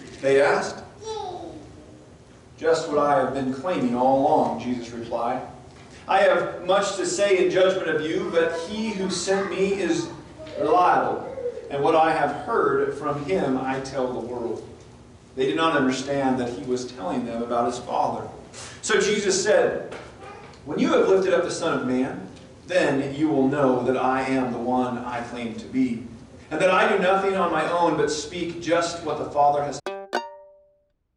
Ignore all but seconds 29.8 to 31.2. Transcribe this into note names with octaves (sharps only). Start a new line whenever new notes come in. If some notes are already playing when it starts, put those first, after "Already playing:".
G3
D5 F#5 A#5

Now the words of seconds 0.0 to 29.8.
They asked. Just what I have been claiming all along, Jesus replied. I have much to say in judgment of you, but he who sent me is reliable, and what I have heard from him I tell the world. They did not understand that he was telling them about his Father. So Jesus said, When you have lifted up the Son of Man, then you will know that I am the one I claim to be, and that I do nothing on my own but speak just what the Father has